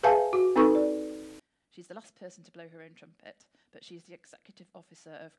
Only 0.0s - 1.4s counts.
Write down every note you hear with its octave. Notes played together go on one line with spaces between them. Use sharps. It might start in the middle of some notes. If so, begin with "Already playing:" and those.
G#4 B4 E5 F5 G#5 A5
F#4
C4 D#4 A4 B4 C#6
D5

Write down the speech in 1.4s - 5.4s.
She's the last person to blow her own trumpet, but she's the executive officer of